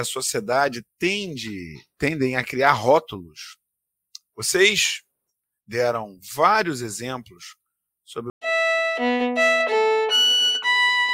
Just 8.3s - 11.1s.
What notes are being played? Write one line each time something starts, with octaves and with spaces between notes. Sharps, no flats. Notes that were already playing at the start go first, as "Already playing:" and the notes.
E5
B3
E5
A4
F#6
B5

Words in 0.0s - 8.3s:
sociedade tende, tendem a criar rótulos. Vocês deram vários exemplos sobre